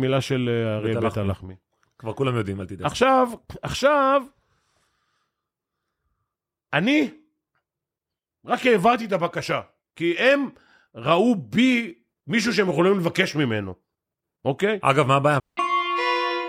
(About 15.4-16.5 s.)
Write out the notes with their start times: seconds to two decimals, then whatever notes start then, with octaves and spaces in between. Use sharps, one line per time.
15.59 F4 C#6
15.96 B4